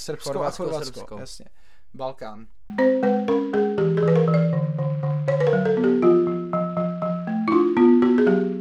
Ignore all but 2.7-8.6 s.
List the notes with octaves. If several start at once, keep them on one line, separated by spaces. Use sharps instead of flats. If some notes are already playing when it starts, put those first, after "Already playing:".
Already playing: G#3
C4 C5
G#3 B4
C#4 A#4
G#3 G#4
E3 G4
G#4
E3 B4
A#4
E3
D5
D3
D3
D3
D3 C#5
B4
A#4
F#3
A4
B3
G4
F3 F4
F3
F3
F3
F3
A3
E4
D4 F4
B3 F4
B3 F#4
G#4
F#3 G4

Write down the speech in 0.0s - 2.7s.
Srbsko Chorvatsko, a Chorvatsko, Srbsko. jasně. Balkán.